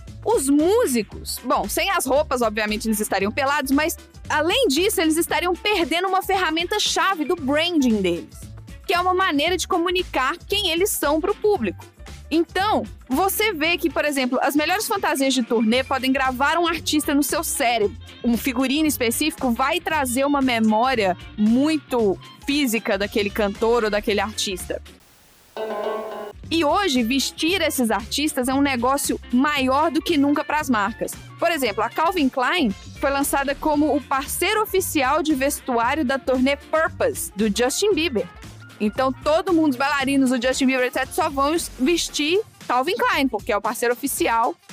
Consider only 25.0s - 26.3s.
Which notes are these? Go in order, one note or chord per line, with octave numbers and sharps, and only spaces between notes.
A3
G#3
A3
G#3